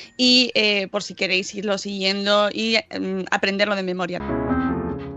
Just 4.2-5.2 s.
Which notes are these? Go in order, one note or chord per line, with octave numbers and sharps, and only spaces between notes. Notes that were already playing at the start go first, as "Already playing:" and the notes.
Already playing: C#2
B2 G#3 C#4 E4
E2 C4
C3 F3 A3
C#3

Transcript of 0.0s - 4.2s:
Y eh, por si queréis irlo siguiendo y mm, aprenderlo de memoria